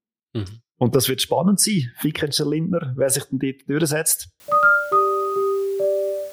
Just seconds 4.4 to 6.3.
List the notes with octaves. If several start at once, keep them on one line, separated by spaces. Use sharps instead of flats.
D5 D#6
F6
G4 D#6
G4
D5